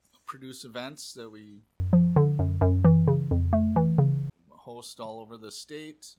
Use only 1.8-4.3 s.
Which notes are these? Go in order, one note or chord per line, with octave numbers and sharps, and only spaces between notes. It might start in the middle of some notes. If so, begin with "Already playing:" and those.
Already playing: F#2
F3
D3
F#2
F#2
E3
C#3
F2
A3
E3
C#3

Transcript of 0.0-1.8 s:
produce events that we